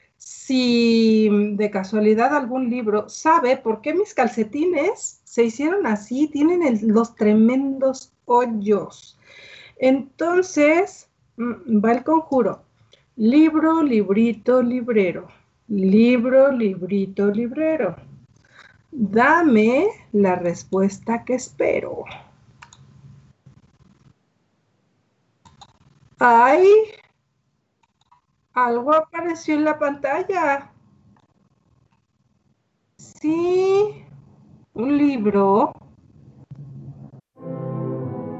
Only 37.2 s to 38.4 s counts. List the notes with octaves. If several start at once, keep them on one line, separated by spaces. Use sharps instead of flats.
C3 E3 A3 C4
G#2 G#3 B3